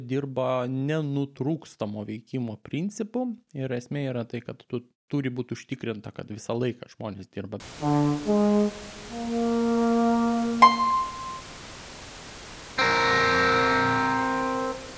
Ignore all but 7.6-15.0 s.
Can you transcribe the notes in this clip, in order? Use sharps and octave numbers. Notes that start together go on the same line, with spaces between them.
D3
G#3
A#3
C6
C4 A#4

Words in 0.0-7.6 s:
dirba nenutrūkstamo veikimo principu ir esmė yra tai, kad tu turi būti užtikrinta, kad visą laiką žmonės dirba